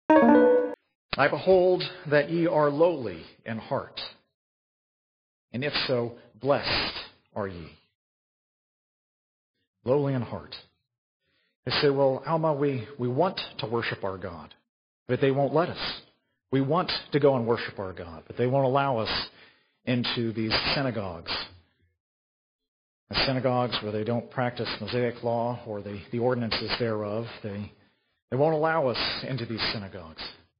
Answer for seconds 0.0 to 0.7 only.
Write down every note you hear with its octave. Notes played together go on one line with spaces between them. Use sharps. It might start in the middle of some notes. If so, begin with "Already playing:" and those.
D#4
C#5
A#3
D4
B4